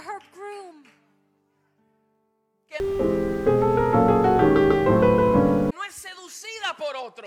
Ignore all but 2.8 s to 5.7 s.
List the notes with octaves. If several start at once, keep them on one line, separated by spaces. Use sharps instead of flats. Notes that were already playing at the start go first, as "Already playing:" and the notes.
Already playing: G4
E3 G#3 C4
B2 G#3 C4 G#4
A4
A#4
A#2 F#3 A#3 C#4 A4
G#4
F#4
D#3 G#3 C#4 G4
G4
G4
A2 F#3 A3 C4 C5
B4
B4
D3 G3 A#3 C#4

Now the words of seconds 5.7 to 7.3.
no es seducida por otro,